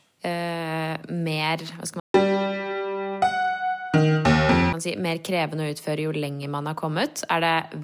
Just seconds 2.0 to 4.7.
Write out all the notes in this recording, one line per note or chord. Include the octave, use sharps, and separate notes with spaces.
G3
F#5
D#3
D#2
F2